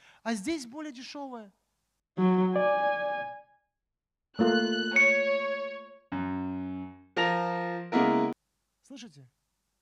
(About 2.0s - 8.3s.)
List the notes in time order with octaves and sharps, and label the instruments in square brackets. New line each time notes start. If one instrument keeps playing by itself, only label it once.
[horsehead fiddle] F#3
[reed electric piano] D5 [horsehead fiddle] G#5
[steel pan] A3 A#3 F4 [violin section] F#6
[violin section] C#5 [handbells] C#7
[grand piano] F#2
F3 F4 A#4 A#6 F7
C#3 G#3 A#3 B3 E4 A#4